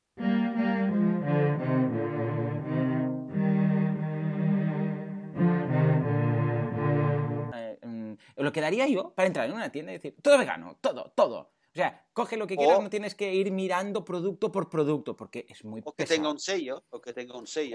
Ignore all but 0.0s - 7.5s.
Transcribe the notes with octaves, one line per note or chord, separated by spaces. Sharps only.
G3 A#3
G3 A#3
F3 G#3
D3 F3
C3 D#3
A#2 D3
C3 D#3
D#3 G3
D#3 G3
D3 F3
C3 D#3
A#2 D3
A#2 D3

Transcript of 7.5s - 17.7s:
Eh, mm, lo que daría yo para entrar en una tienda y decir, todo vegano, todo, todo. O sea, coge lo que quieras, no tienes que ir mirando producto por producto, porque es muy O que tenga un sello, o que tenga un sello.